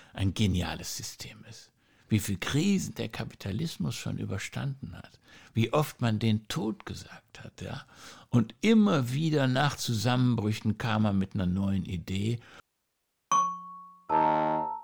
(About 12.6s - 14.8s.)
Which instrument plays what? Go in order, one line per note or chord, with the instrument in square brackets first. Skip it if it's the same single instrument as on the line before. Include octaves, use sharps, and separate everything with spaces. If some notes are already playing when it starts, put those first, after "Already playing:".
[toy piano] C#6
[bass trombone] D#2 [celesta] A5 A#5 E6